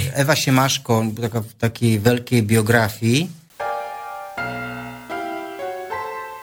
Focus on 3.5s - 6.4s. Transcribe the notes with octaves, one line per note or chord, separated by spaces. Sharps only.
A#4 D5 F5 G5 G#5
B1 F5 F6 C7
E4 G4 F5
F#4 C#5
A4 C5 A5 B6